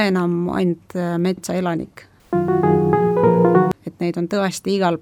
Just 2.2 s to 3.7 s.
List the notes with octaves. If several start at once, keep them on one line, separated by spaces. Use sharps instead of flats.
F#2 D#3 F#3 F4
F#4
F#2 D#3 F#3 G#4
A#2 F3 G#4
B4
A#2 F3 A#4
F4
D#3 F#3 F#4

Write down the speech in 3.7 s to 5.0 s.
et neid on tõesti igal